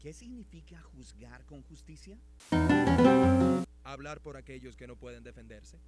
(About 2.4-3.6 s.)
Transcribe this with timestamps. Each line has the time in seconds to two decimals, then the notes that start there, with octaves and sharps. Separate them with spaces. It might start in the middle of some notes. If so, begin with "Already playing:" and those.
2.52 E2 D#4
2.69 B2 G3 D4
2.87 E2 C#4
2.98 B3
3.04 B2 G3 C4
3.22 F#2
3.40 C#3 F#3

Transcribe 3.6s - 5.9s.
Hablar por aquellos que no pueden defenderse.